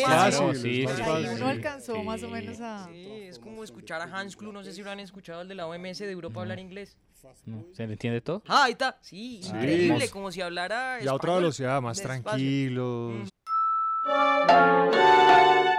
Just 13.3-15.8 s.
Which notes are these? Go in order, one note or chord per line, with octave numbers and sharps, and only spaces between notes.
E6
C#4 D5
F3 C4 C#4 A4 F5 A5
D3 F#4 G4 A#4 C#5 F#5 A5
F4